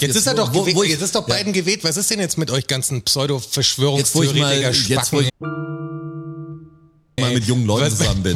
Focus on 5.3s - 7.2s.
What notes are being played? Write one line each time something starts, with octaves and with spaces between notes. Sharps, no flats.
D3 D#3 E4 D6 F6